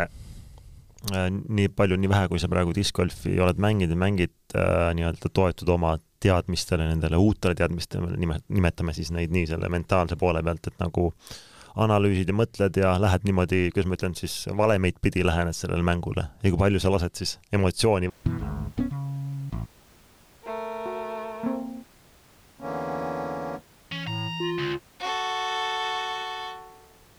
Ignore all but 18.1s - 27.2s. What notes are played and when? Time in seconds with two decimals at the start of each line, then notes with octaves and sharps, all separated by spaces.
18.26 F#2 B2 E3
18.39 G#1 D2 G#2
18.78 D1 B3 C#4
18.91 C#3
19.52 A1
20.45 A3 A#4
20.86 F#4
21.43 A#3 C4
22.60 E2 D3 E3 A#3 C#4
23.92 E3 C#4
24.07 A2 A#5
24.40 F4
24.58 C#2 D3
25.00 F#4 A4